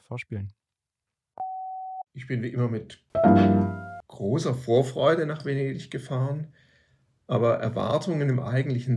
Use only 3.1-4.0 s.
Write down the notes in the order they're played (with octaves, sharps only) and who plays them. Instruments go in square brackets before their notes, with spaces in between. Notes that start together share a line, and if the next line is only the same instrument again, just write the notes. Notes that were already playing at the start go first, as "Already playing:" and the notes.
[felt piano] E5
[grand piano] G2 F3 A#3 E4 [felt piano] F5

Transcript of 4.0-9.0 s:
großer Vorfreude nach Venedig gefahren, aber Erwartungen im eigentlichen